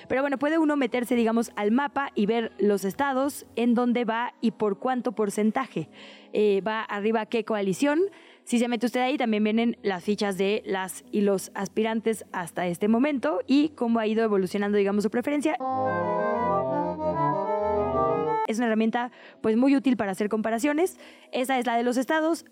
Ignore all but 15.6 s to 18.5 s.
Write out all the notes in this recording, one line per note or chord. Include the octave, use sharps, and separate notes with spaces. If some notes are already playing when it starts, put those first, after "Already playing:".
Already playing: C4
G#2
F3 C5
G#3 B4
A#3 C5
F2 B4
C3 G4
F3 D4
F2 D#4
F2 D#4
D3 E4
G3 D#4
G#3 A4
E2 A4
C3 G#4
D#3 G4
F#2 G#4
A4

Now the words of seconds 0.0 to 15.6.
Pero bueno, puede uno meterse, digamos, al mapa y ver los estados, en dónde va y por cuánto porcentaje eh, va arriba qué coalición. Si se mete usted ahí, también vienen las fichas de las y los aspirantes hasta este momento y cómo ha ido evolucionando, digamos, su preferencia.